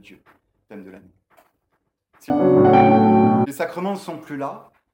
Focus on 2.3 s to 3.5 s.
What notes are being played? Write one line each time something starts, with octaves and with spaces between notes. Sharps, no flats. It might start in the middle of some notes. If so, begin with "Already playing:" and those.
Already playing: C#3 B3 D4 F#5
F#3
A2
F#5
C#4 G5
A3
F#3
B2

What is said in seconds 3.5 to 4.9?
les sacrements ne sont plus là,